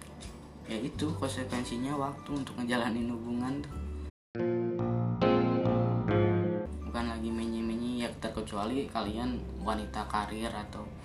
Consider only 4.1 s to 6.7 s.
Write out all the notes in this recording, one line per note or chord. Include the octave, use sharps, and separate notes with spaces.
A#2 F3
A#1
A#2 F3 G#3 C4
A#1
G#2 F3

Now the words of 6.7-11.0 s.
bukan lagi menyi-menyi ya terkecuali kalian wanita karir atau